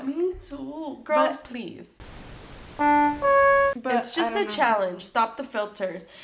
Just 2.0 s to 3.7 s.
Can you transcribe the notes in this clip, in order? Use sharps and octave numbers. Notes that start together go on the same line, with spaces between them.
D4
C#5